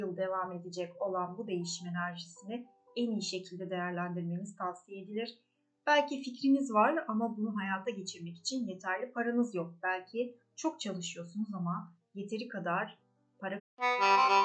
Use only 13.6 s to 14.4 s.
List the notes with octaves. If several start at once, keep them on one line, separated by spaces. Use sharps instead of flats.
B3
G3
C4
G3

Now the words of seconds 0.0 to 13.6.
yıl devam edecek olan bu değişim enerjisini en iyi şekilde değerlendirmeniz tavsiye edilir. Belki fikriniz var ama bunu hayata geçirmek için yeterli paranız yok. Belki çok çalışıyorsunuz ama yeteri kadar para